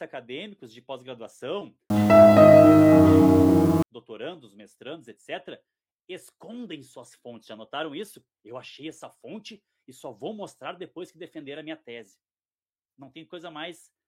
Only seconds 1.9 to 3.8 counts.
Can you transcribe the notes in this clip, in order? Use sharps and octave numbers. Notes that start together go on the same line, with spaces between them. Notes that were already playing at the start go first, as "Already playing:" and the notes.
Already playing: G#2
G#2 E5
D#3 D#5
D#3
F#2
F#2
E3